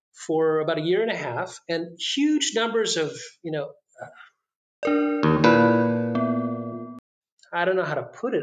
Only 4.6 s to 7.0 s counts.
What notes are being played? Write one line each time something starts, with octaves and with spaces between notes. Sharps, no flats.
D4 A#4 D5
D#2
A#2 E4 B4
B3